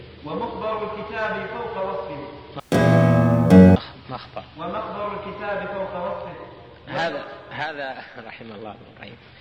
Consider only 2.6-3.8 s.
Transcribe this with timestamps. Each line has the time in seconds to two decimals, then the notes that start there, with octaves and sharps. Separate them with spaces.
2.72 E2 A#2
3.50 F#2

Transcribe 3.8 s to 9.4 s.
مخبر ومخبر الكتاب فوق وصفه. هذا هذا رحمه الله ابن القيم.